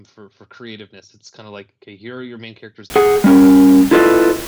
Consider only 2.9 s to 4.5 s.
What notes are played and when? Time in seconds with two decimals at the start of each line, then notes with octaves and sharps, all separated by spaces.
2.96 G#4 F#5
3.24 G3 C#4 A#4
3.91 E4 F4 A4 B4 D5 D#5